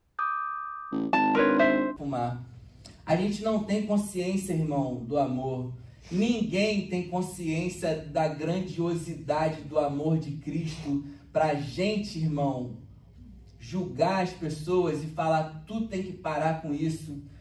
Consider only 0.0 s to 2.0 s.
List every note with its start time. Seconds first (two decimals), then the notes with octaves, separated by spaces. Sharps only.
0.19 D6 D#6 G6
0.92 A1
1.13 G#1 A5
1.35 D4 A#4 B4 C#5 C6
1.59 C5 E5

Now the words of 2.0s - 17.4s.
fumar. A gente não tem consciência, irmão, do amor. Ninguém tem consciência da grandiosidade do amor de Cristo para a gente, irmão, julgar as pessoas e falar, tu tem que parar com isso